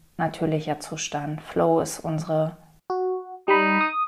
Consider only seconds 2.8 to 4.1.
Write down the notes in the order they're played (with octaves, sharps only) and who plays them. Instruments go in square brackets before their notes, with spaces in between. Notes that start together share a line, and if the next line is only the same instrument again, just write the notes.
[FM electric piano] F#4
[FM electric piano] G3 B5 [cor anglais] D#4
[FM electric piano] D#6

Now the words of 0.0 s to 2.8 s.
natürlicher Zustand. Flow ist unsere